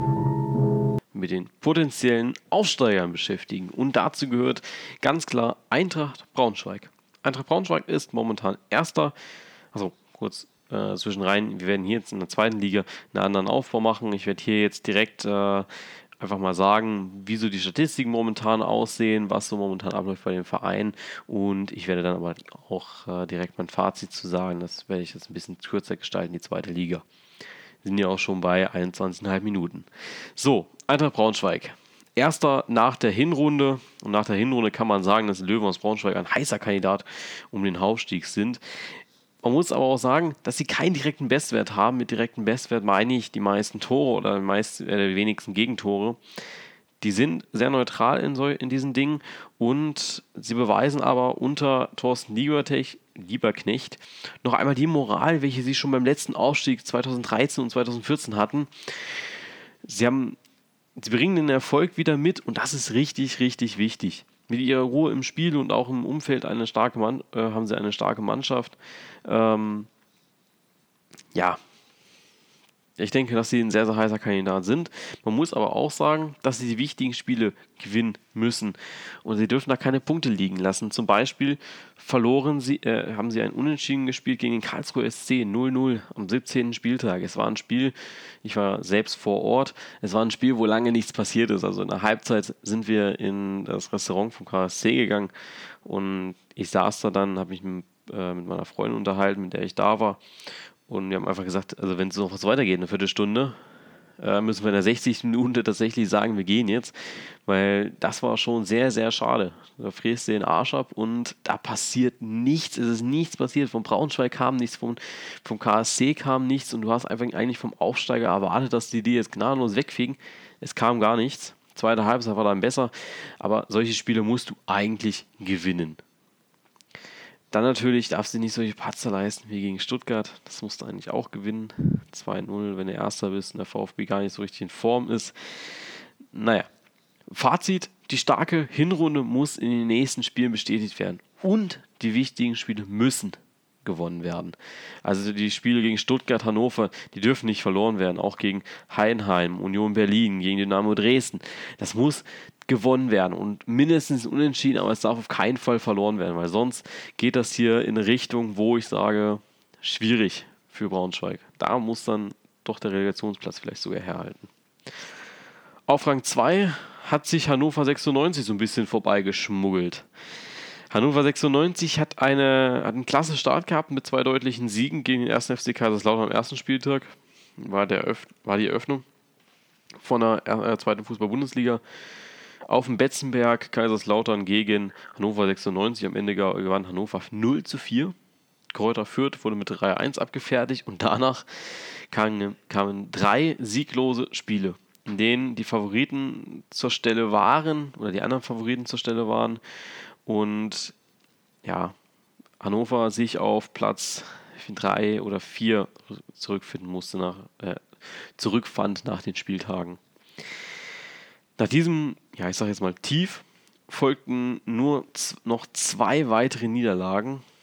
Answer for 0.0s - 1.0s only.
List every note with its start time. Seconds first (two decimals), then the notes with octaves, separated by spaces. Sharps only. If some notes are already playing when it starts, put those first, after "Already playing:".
Already playing: C#2 C3 E3 G#3 A5
0.16 C#2 A#5
0.54 C3 E3 G#3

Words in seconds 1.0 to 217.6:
mit den potenziellen Aufsteigern beschäftigen. Und dazu gehört ganz klar Eintracht Braunschweig. Eintracht Braunschweig ist momentan erster. Also kurz äh, zwischenrein, wir werden hier jetzt in der zweiten Liga einen anderen Aufbau machen. Ich werde hier jetzt direkt äh, einfach mal sagen, wie so die Statistiken momentan aussehen, was so momentan abläuft bei dem Verein und ich werde dann aber auch äh, direkt mein Fazit zu sagen, das werde ich jetzt ein bisschen kürzer gestalten, die zweite Liga. Wir sind ja auch schon bei 21,5 Minuten. So, Eintracht Braunschweig. Erster nach der Hinrunde und nach der Hinrunde kann man sagen, dass Löwen aus Braunschweig ein heißer Kandidat um den Aufstieg sind. Man muss aber auch sagen, dass sie keinen direkten Bestwert haben. Mit direkten Bestwert meine ich die meisten Tore oder die, meist, äh, die wenigsten Gegentore. Die sind sehr neutral in, so, in diesen Dingen und sie beweisen aber unter Thorsten Liebertech, Lieberknecht noch einmal die Moral, welche sie schon beim letzten Aufstieg 2013 und 2014 hatten. Sie haben sie bringen den Erfolg wieder mit und das ist richtig, richtig wichtig mit ihrer Ruhe im Spiel und auch im Umfeld eine starke Mann, äh, haben sie eine starke Mannschaft. Ähm, ja, ich denke, dass sie ein sehr, sehr heißer Kandidat sind. Man muss aber auch sagen, dass sie die wichtigen Spiele gewinnen müssen. Und sie dürfen da keine Punkte liegen lassen. Zum Beispiel verloren sie, äh, haben sie ein Unentschieden gespielt gegen den Karlsruhe SC 0-0 am 17. Spieltag. Es war ein Spiel, ich war selbst vor Ort, es war ein Spiel, wo lange nichts passiert ist. Also in der Halbzeit sind wir in das Restaurant vom KSC gegangen und ich saß da dann, habe mich mit, äh, mit meiner Freundin unterhalten, mit der ich da war. Und wir haben einfach gesagt, also wenn es noch was weitergeht, eine Viertelstunde, äh, müssen wir in der 60. Minute tatsächlich sagen, wir gehen jetzt. Weil das war schon sehr, sehr schade. Da fräst du den Arsch ab und da passiert nichts. Es ist nichts passiert. Vom Braunschweig kam nichts, vom, vom KSC kam nichts und du hast einfach eigentlich vom Aufsteiger erwartet, dass die die jetzt gnadenlos wegfegen. Es kam gar nichts. Zweite Halbzeit war dann besser. Aber solche Spiele musst du eigentlich gewinnen. Dann natürlich darfst du nicht solche Patzer leisten wie gegen Stuttgart. Das musst du eigentlich auch gewinnen. 2-0, wenn du Erster bist und der VfB gar nicht so richtig in Form ist. Naja, Fazit: Die starke Hinrunde muss in den nächsten Spielen bestätigt werden. Und die wichtigen Spiele müssen gewonnen werden. Also die Spiele gegen Stuttgart, Hannover, die dürfen nicht verloren werden. Auch gegen Heinheim, Union Berlin, gegen Dynamo Dresden. Das muss gewonnen werden und mindestens unentschieden, aber es darf auf keinen Fall verloren werden, weil sonst geht das hier in Richtung, wo ich sage, schwierig für Braunschweig. Da muss dann doch der Relegationsplatz vielleicht sogar herhalten. Auf Rang 2 hat sich Hannover 96 so ein bisschen vorbeigeschmuggelt. Hannover 96 hat, eine, hat einen klasse Start gehabt mit zwei deutlichen Siegen gegen den 1. FC Kaiserslautern am ersten Spieltag. War, der war die Eröffnung von der äh, zweiten Fußball-Bundesliga auf dem Betzenberg, Kaiserslautern gegen Hannover 96. Am Ende gewann Hannover 0 zu 4. Kräuter Fürth wurde mit 3-1 abgefertigt und danach kamen, kamen drei sieglose Spiele, in denen die Favoriten zur Stelle waren oder die anderen Favoriten zur Stelle waren und ja, Hannover sich auf Platz 3 oder 4 zurückfinden musste nach, äh, zurückfand nach den Spieltagen. Nach diesem, ja, ich sage jetzt mal tief, folgten nur noch zwei weitere Niederlagen.